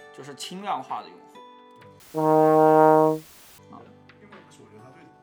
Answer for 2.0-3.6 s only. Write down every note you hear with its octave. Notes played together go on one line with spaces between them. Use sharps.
D#3